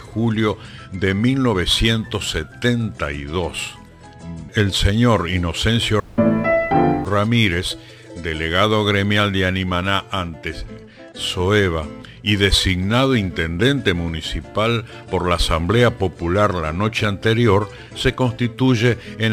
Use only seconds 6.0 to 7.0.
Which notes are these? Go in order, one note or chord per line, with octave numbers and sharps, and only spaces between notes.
A2 E3 D5
E5
E2 D3 F3 G5